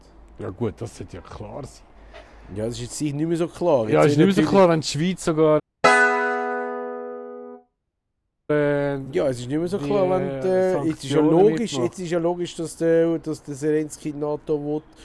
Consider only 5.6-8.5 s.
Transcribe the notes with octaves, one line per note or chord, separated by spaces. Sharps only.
B3 G#4 E5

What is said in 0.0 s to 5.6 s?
Ja gut, das sollte ja klar sein. Ja, das ist jetzt nicht mehr so klar. Ja, Jetzt ist nicht mehr so klar, wenn die Schweiz sogar...